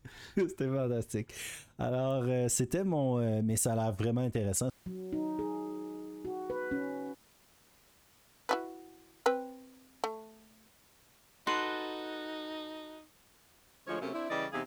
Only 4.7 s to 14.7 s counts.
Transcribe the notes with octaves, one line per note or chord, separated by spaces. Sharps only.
F#3
D#4
G#4
F#4
B4
C#4
E4 F#4 B4
C4 B4 G5
A3
D#4 F#4 A4 B4 C6
D2 F3 G#3 C#5
C3 F#3 A3 A#3 C#4
C4 D4 E4
C#3 E3 G3 D5 D#5
E2 C3 D#4 G#4 F5